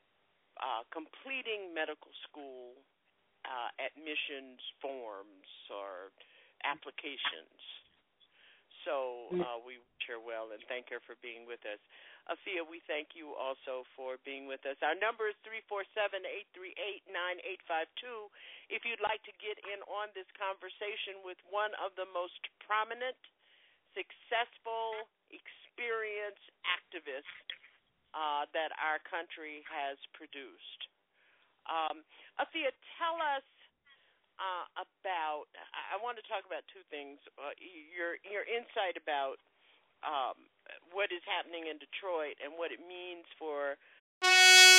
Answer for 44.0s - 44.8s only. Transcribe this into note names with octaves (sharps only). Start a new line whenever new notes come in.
F#4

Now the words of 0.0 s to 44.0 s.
uh, completing medical school uh, admissions forms or applications. So uh, we wish her well and thank her for being with us. Efia, we thank you also for being with us. Our number is three four seven eight three eight nine eight five two. If you'd like to get in on this conversation with one of the most prominent, successful, experienced activists uh, that our country has produced. Um, Efia, tell us uh, about. I want to talk about two things. Uh, your your insight about um, what is happening in Detroit and what it means for